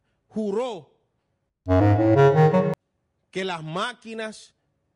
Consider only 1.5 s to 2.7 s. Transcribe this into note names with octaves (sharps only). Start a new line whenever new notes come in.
F#2
G#2
A2
C#3
D#3
F#3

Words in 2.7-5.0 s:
que las máquinas